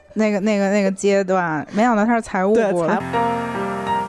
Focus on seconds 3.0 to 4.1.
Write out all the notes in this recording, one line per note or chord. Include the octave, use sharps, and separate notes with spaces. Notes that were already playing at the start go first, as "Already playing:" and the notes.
Already playing: F2 C3
A#3 A#5
G3
A#5